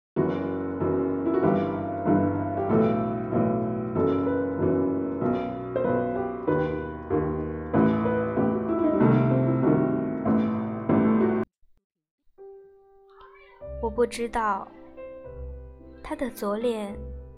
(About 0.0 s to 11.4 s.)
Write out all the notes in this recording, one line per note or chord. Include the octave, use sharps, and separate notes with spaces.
F#1 F#2 E3 F#4
F#1 F#2 E3
E4
F#4
G1 G2 E3 G4
G1 G2 E3
G4
B1 A2 E3 A4
B1 A2 E3
F#1 F#2 E3 A4
B4
F#1 F#2 E3
B1 B2
C5
B1 B2 B4
G4
D#2 D#3 B4
D#2 D#3
A1 A2 E3 B4
B4
A1 A2 E3 G4
F#4
E4
E4
D#4
G3
C2 C3 D#3 A3
A3
C4
E4
C2 C3 D#3 F#4
A1 A2 E3
A1 A2 E3 G3
A3
F#4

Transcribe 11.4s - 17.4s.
我不知道他的左脸